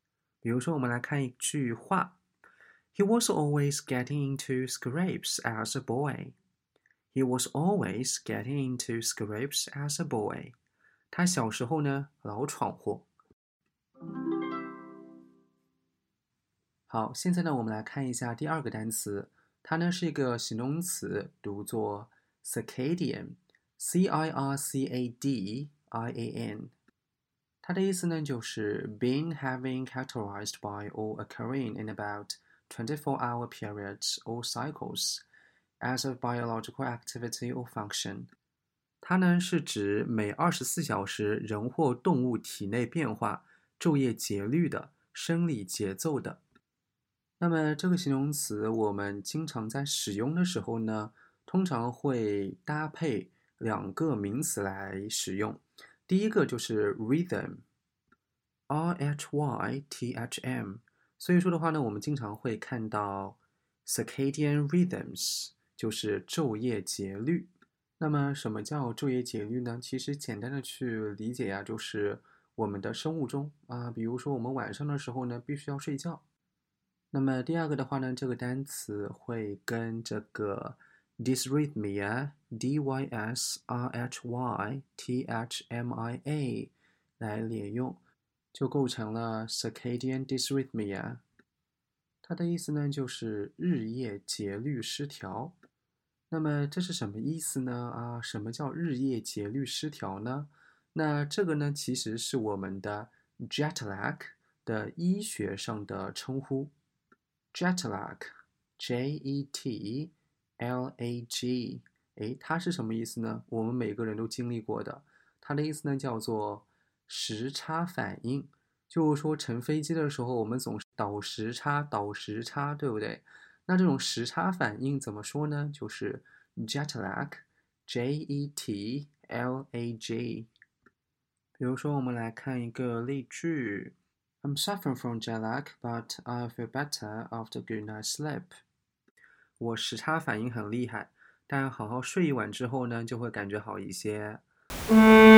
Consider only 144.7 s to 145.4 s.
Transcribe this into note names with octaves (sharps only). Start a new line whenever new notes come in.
A3